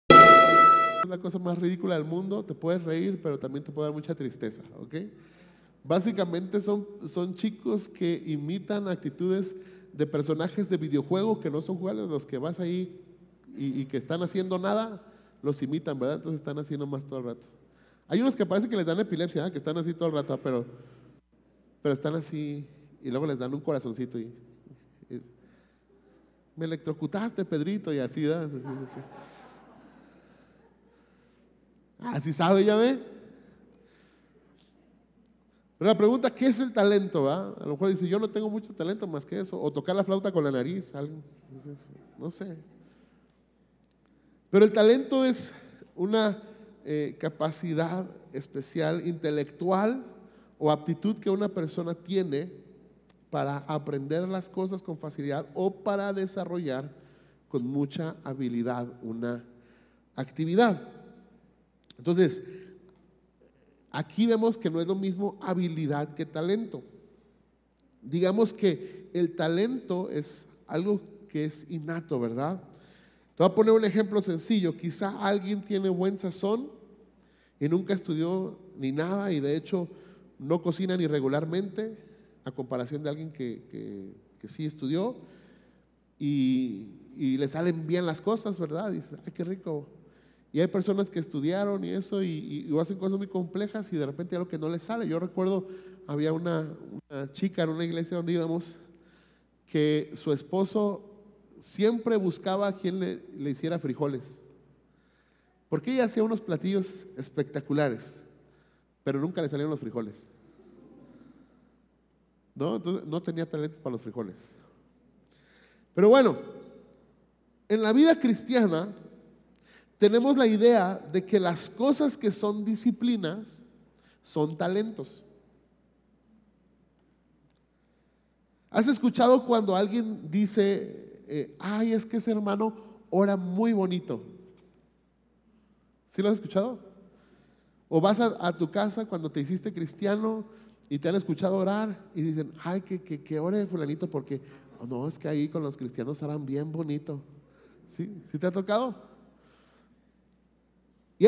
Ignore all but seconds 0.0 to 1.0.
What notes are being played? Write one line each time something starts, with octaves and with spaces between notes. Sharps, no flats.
E5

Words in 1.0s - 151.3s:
es la cosa más ridícula del mundo, te puedes reír, pero también te puede dar mucha tristeza, ¿ok? Básicamente son, son chicos que imitan actitudes de personajes de videojuego que no son jugadores, los que vas ahí y, que están haciendo nada, los imitan, ¿verdad? Entonces están haciendo más todo el rato. Hay unos que parece que les dan epilepsia, ¿eh? que están así todo el rato, pero, pero están así y luego les dan un corazoncito y, me electrocutaste, Pedrito, y así, ¿verdad? Así, así. Así sabe, ya ve. Pero la pregunta, ¿qué es el talento? Va? A lo mejor dice, yo no tengo mucho talento más que eso. O tocar la flauta con la nariz, algo. No sé. Pero el talento es una eh, capacidad especial, intelectual o aptitud que una persona tiene para aprender las cosas con facilidad o para desarrollar con mucha habilidad una actividad. Entonces, aquí vemos que no es lo mismo habilidad que talento. Digamos que el talento es algo que es innato, ¿verdad? Te voy a poner un ejemplo sencillo. Quizá alguien tiene buen sazón y nunca estudió ni nada y de hecho no cocina ni regularmente a comparación de alguien que, sí estudió y, y, le salen bien las cosas, ¿verdad? Y dices, ay, qué rico, y hay personas que estudiaron y eso y, hacen cosas muy complejas y de repente algo que no les sale. Yo recuerdo, había una, chica en una iglesia donde íbamos que su esposo siempre buscaba a quien le, le hiciera frijoles. Porque ella hacía unos platillos espectaculares, pero nunca le salían los frijoles. ¿No? no tenía talentos para los frijoles. Pero bueno, en la vida cristiana tenemos la idea de que las cosas que son disciplinas son talentos. ¿Has escuchado cuando alguien dice, eh, ay, es que ese hermano ora muy bonito? ¿Sí lo has escuchado? O vas a, tu casa cuando te hiciste cristiano y te han escuchado orar y dicen, ay, que, que, que ore fulanito porque, oh, no, es que ahí con los cristianos oran bien bonito. ¿Sí? ¿Sí te ha tocado? Y